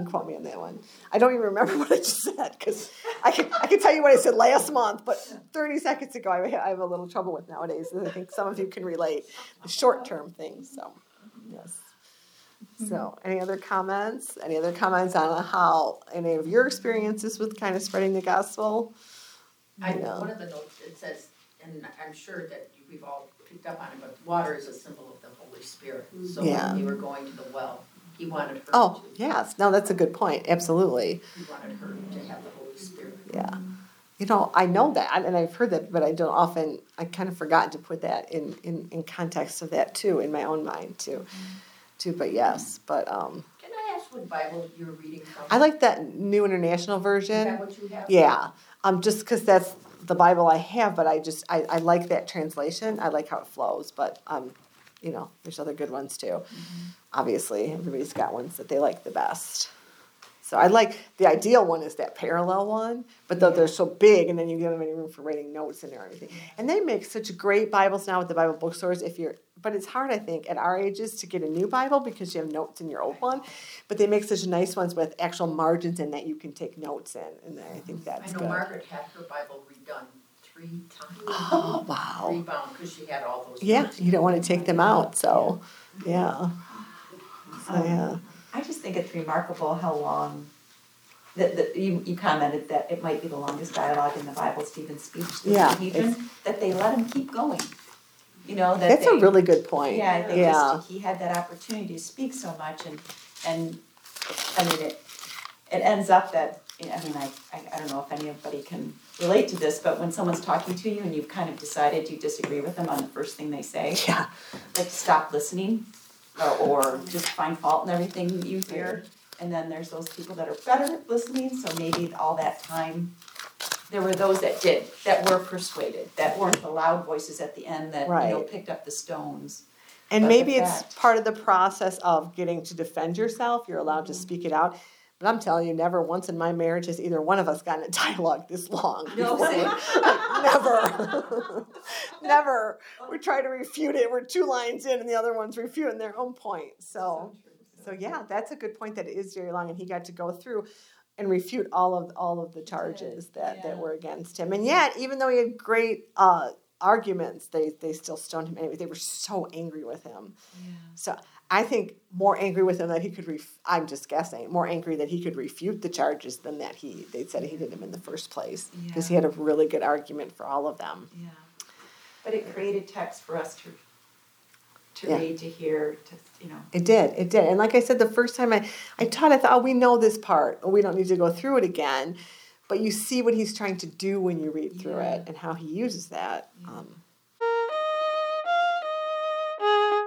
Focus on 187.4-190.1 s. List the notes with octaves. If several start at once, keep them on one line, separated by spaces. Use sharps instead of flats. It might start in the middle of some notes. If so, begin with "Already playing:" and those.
Already playing: A#4
D#5
F5
D#5
G#4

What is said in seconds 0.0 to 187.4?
quote me on that one. I don't even remember what I just said because I can, I can tell you what I said last month, but 30 seconds ago I, I have a little trouble with nowadays. And I think some of you can relate the short term things. So, yes. So, any other comments? Any other comments on how any of your experiences with kind of spreading the gospel? I, know. one of the notes, it says, and I'm sure that we've all picked up on it, but water is a symbol of the Holy Spirit. So Yeah. when they were going to the well, he wanted her Oh, to, yes. No, that's a good point. Absolutely. he wanted her to have the Holy Spirit. Yeah. You know, I know that and I've heard that, but I don't often, I kind of forgot to put that in, in, in context of that too, in my own mind too. Too, but yes, but um, Can I ask what Bible you're reading from? I like that New International Is Version. that what you have? Yeah, um, just because that's the Bible I have, but I just I, I like that translation. I like how it flows, but um, you know, there's other good ones too. Obviously, everybody's got ones that they like the best. So I like the ideal one is that parallel one, but though they're so big, and then you don't have any room for writing notes in there or anything. And they make such great Bibles now with the Bible bookstores. If you're, but it's hard, I think, at our ages to get a new Bible because you have notes in your old one. But they make such nice ones with actual margins in that you can take notes in, and I think that's. I know good. Margaret had her Bible redone three times. Oh wow! Rebound, because she had all those. Yeah, you don't want to take them out, so yeah. So yeah, I just think it's remarkable how long, that, that you, you commented that it might be the longest dialogue in the Bible, Stephen's speech. to Yeah, Sanhedrin, That they let him keep going. You know, that that's they. a really good point. Yeah, they yeah. just, he had that opportunity to speak so much and, and, I mean, it, it ends up that, I mean, I, I, I don't know if anybody can relate to this, but when someone's talking to you and you've kind of decided you disagree with them on the first thing they say, yeah, like stop listening or, or just find fault in everything you hear. And then there's those people that are better at listening, so maybe all that time, there were those that did, that were persuaded, that weren't the loud voices at the end that, you know, Right. picked up the stones. and But maybe the it's fact- part of the process of getting to defend yourself. You're allowed to mm-hmm. speak it out. But I'm telling you, never once in my marriage has either one of us gotten a dialogue this long. No, same. Like, never, never. We try to refute it. We're two lines in, and the other one's refuting their own point. So, So yeah, that's a good point that it is very long and he got to go through and refute all of all of the charges that, that were against him. And yet, even though he had great uh, arguments, they they still stoned him anyway. They were so angry with him. So I think more angry with him that he could. Ref- I'm just guessing. More angry that he could refute the charges than that he they said he did them in the first place because he had a really good argument for all of them. Yeah. But it created text for us to, to Yeah. read, to hear, to, you know. It did. It did. And like I said, the first time I, I taught, I thought, oh, we know this part. Oh, we don't need to go through it again. But you see what he's trying to do when you read through Yeah. it and how he uses that. Yeah. Um,